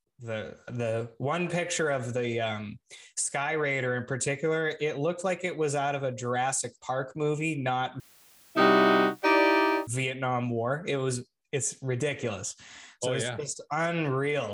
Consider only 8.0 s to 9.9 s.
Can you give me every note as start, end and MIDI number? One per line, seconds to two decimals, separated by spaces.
8.56 9.08 48
8.56 9.08 55
8.56 9.08 63
8.56 9.08 64
8.56 9.08 66
9.24 9.79 63
9.24 9.79 64
9.24 9.79 67
9.24 9.79 74